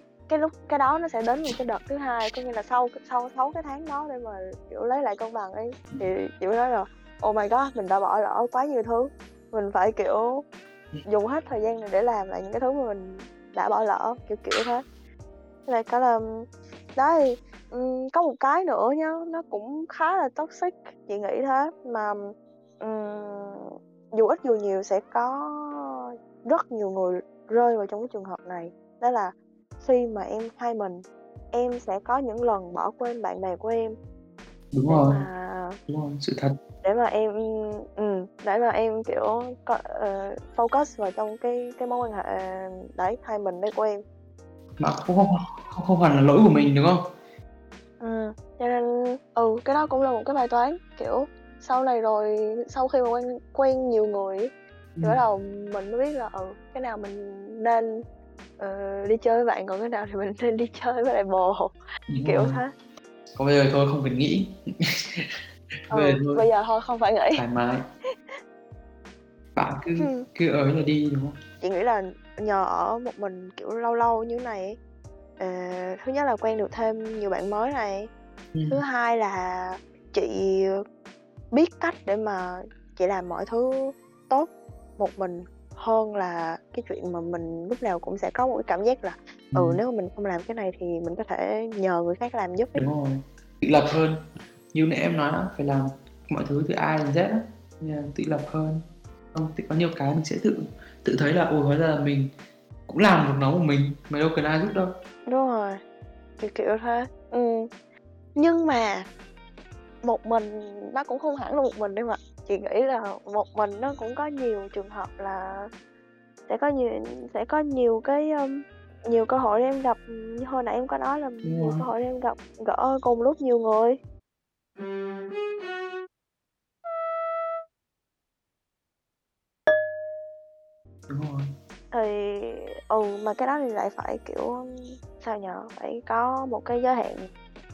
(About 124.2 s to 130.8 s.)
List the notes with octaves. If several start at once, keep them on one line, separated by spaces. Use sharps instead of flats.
G3
G#4
F#4
E5
D#5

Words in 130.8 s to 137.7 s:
Đúng rồi. Thì ừ mà cái đó thì lại phải kiểu sao nhở phải có một cái giới hạn